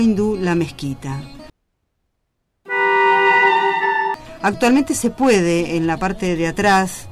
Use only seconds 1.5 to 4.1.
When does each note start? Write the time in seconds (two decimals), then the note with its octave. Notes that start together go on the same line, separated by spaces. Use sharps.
2.70 G4 B4 A#5
3.81 A5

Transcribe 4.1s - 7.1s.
Actualmente se puede, en la parte de atrás